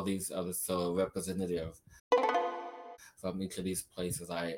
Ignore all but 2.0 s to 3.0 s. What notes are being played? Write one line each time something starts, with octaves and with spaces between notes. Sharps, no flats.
B4
C4
A4
B3
F4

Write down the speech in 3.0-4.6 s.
from each of these places I